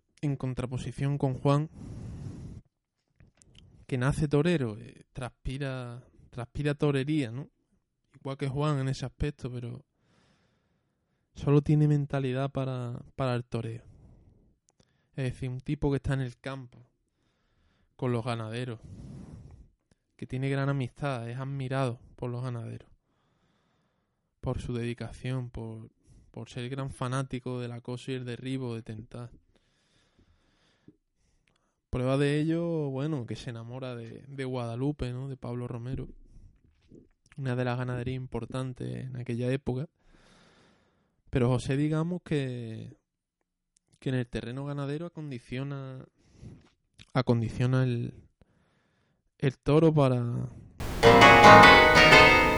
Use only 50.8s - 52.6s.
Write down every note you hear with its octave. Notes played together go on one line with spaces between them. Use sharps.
A#2 G3 C4
F#3 E4 F#4 G#4
E3 G#3 A3 C4 D#4
F#4 A4 B4
B3 D#4 A#4 A5
B3 A4 C5 D#5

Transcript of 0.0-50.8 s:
en contraposición con Juan, que nace torero, eh, transpira, transpira torería, ¿no? Igual que Juan en ese aspecto, pero Solo tiene mentalidad para, para el toreo. Es decir, un tipo que está en el campo, con los ganaderos, que tiene gran amistad, es admirado por los ganaderos, por su dedicación, por, por ser gran fanático del acoso y el derribo, de tentar. Prueba de ello, bueno, que se enamora de, de Guadalupe, ¿no? De Pablo Romero. Una de las ganaderías importantes en aquella época pero José, digamos que, que en el terreno ganadero acondiciona, acondiciona el, el toro para,